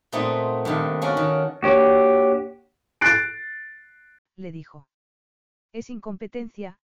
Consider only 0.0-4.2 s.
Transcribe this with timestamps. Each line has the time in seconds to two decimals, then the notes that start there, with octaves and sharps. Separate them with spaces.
0.12 A#2 A3 B3 C4 D#4
0.65 G2 C3 D#3
1.02 A#3 C#4 F#4 A4 A#4
1.17 D#3
1.63 A#3 D4 F#4 G4 C#5
3.01 F#6 A6 C7 D7